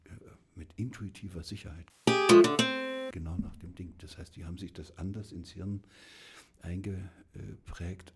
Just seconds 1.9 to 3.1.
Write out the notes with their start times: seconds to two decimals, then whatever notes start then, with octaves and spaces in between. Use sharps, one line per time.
2.07 G4 G#4
2.29 F3 G#3 A3
2.44 D3
2.59 C4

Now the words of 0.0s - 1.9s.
äh, mit intuitiver Sicherheit